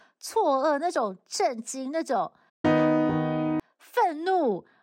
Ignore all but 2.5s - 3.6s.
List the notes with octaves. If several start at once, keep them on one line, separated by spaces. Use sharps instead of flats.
D#3 B3 D#4
D#3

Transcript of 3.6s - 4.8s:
愤怒。